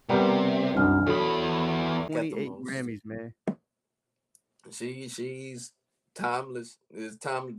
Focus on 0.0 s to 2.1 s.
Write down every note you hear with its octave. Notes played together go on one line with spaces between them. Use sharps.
C3 G3 B3 A#4
C2 F#2 D4 F6
E2 F#3 A4 B5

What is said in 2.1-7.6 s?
got the 28 most. Grammys, man. she she's timeless. It's time